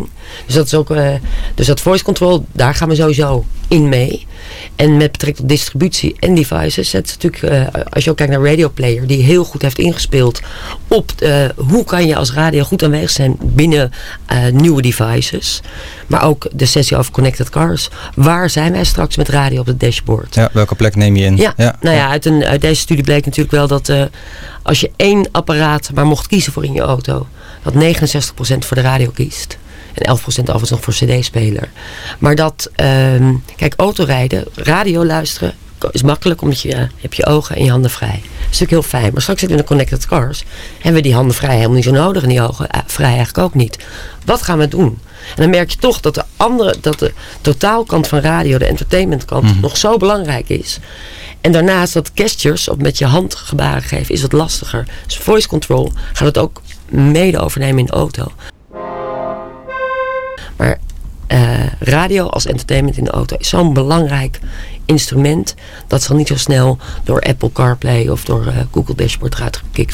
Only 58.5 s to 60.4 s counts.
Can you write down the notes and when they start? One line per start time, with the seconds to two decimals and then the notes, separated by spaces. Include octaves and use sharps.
58.72 C3 F3 G#3
59.68 C5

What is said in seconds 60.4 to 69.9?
Maar uh, radio als entertainment in de auto is zo'n belangrijk instrument. Dat zal niet zo snel door Apple CarPlay of door uh, Google Dashboard eruit gekikt